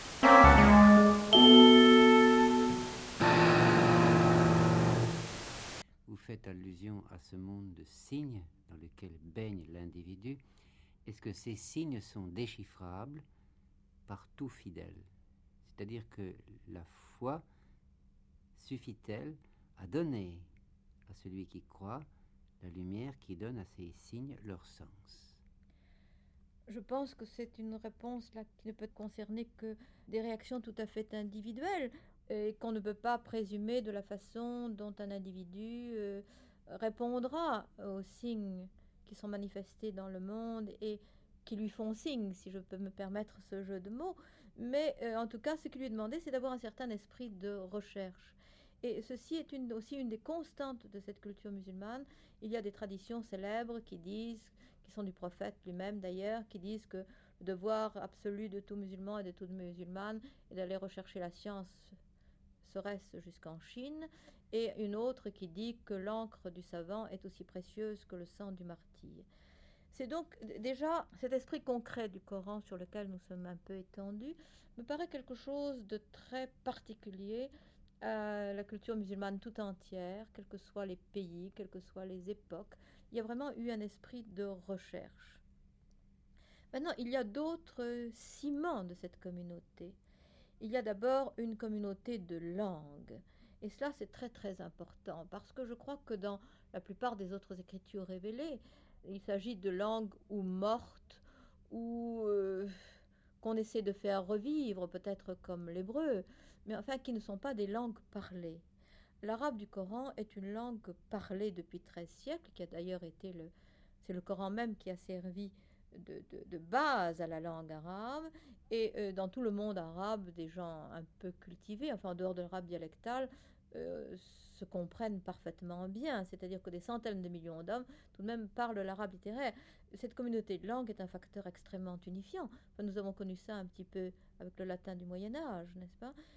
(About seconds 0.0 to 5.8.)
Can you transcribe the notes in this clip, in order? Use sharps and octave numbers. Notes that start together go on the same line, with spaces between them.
A#3 C4 C#4 E5
C#2 F#5 A5
G#3 D5
B3 F#4 A4 E5 G7
A#2 E3 F4 D5 A5